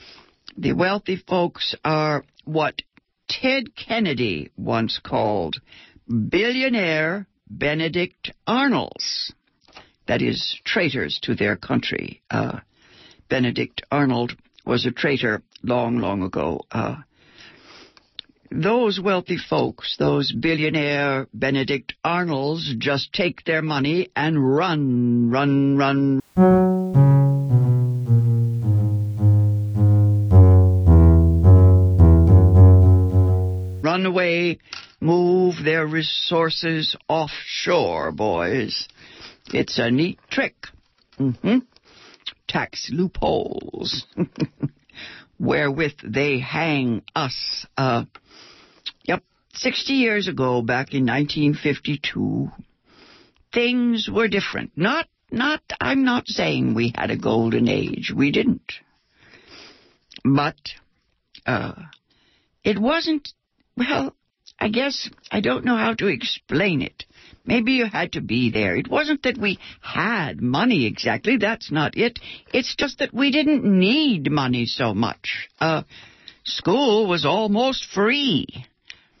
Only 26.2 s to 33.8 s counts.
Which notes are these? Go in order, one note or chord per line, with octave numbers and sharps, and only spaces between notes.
F#3
C#3
B2
A#2
G#2
G#2
G#2
F#2
E2
F#2
E2
F#2
F#2
F#2
F#2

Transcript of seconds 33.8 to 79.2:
run away, move their resources offshore, boys. It's a neat trick. Mm-hmm. Tax loopholes. Wherewith they hang us. Uh, yep, 60 years ago, back in 1952, things were different. Not, not, I'm not saying we had a golden age. We didn't. But, uh, it wasn't well, I guess I don't know how to explain it. Maybe you had to be there. It wasn't that we had money exactly. That's not it. It's just that we didn't need money so much. Uh, school was almost free.